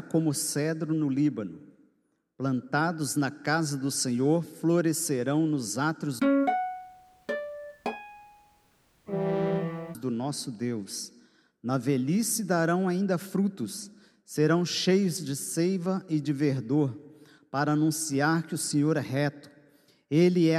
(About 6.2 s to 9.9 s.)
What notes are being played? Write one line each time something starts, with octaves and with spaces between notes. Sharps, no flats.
C#4
F#5
D5
G#5
E3 F3 G3